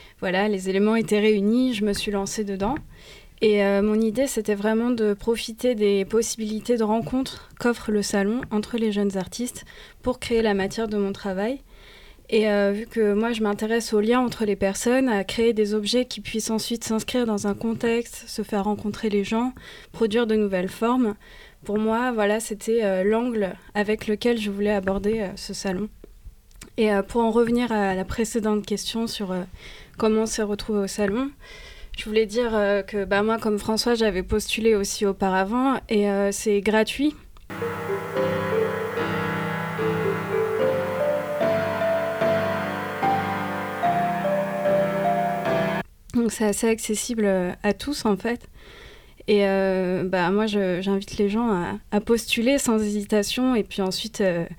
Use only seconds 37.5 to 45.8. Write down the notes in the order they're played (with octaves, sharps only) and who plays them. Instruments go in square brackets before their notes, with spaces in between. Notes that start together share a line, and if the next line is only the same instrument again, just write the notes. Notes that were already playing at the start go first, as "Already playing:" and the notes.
Already playing: [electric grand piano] A1 G2 E3
[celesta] A#4
G4
[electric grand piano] A1 G2 E3 [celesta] C5
[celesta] A4
A#4
[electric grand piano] A1 G2 E3 [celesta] A#4
[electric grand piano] A1 G2 E3 [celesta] A4
[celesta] G4
A4
[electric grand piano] G2 D3 F3 A#3 [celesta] C5
[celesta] D5
[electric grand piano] G2 D3 F3 A#3 [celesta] E5
[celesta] E5
[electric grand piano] G2 D3 F3 A#3 [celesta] E5
[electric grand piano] G2 D3 F3 A#3 [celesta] G5
[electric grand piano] D2 C3 E3 G3 [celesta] F5
[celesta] D5
[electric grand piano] D2 C3 E3 G3 [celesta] D5
[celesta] F5
[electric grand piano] D2 C3 E3 G3 [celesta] E5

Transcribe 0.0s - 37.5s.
voilà, les éléments étaient réunis, je me suis lancée dedans. Et euh, mon idée, c'était vraiment de profiter des possibilités de rencontres qu'offre le salon entre les jeunes artistes pour créer la matière de mon travail. Et euh, vu que moi, je m'intéresse aux liens entre les personnes, à créer des objets qui puissent ensuite s'inscrire dans un contexte, se faire rencontrer les gens, produire de nouvelles formes, pour moi, voilà, c'était euh, l'angle avec lequel je voulais aborder euh, ce salon. Et pour en revenir à la précédente question sur comment on s'est retrouvé au salon, je voulais dire que bah, moi, comme François, j'avais postulé aussi auparavant et c'est gratuit.